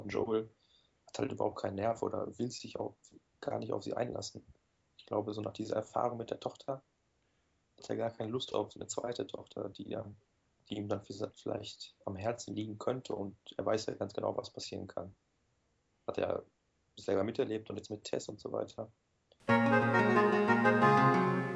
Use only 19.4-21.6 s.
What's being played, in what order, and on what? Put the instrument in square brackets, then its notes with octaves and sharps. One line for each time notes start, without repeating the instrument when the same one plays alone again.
[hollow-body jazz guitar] A#2 [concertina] A#4 C#5
[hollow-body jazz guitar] C#4
[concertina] G#4 C5
[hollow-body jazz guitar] A#2
[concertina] F#4 A#4
[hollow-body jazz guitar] G#3
[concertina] F#4
[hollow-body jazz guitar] G#3 [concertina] F4 G#4
[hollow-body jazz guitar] G#3 [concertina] F#4
[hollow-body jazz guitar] A#2 [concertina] F#4 A#4
[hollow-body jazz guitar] G#3 [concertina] G#4 C5
[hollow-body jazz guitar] C#2 [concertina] F4 G#4
[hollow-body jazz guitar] C3
F#3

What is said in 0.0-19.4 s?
Und Joel hat halt überhaupt keinen Nerv oder will sich auch gar nicht auf sie einlassen. Ich glaube, so nach dieser Erfahrung mit der Tochter hat er gar keine Lust auf eine zweite Tochter, die, dann, die ihm dann vielleicht am Herzen liegen könnte und er weiß ja ganz genau, was passieren kann. Hat er selber miterlebt und jetzt mit Tess und so weiter.